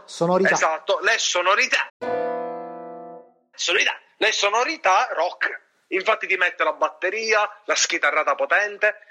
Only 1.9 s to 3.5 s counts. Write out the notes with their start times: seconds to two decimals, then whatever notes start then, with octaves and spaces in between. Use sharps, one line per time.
2.01 F3 B3 D4 E4 B4